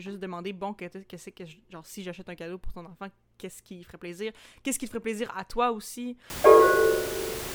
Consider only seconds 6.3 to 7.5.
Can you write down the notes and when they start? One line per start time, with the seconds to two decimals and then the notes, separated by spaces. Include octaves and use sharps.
6.44 F4 G4 A4 B4 D5 D#5
6.60 F#4 C5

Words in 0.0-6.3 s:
juste demander, bon, qu'est-ce qu'est-ce que, je- genre, si j'achète un cadeau pour ton enfant, qu'est-ce qui ferait plaisir? Qu'est-ce qui te ferait plaisir à toi aussi?